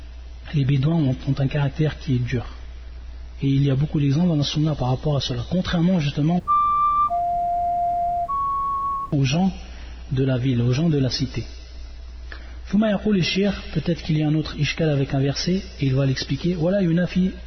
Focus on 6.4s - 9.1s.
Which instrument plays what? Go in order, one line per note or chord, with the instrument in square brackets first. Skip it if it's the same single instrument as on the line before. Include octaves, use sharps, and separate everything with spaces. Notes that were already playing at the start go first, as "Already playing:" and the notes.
[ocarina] D6
F5
C#6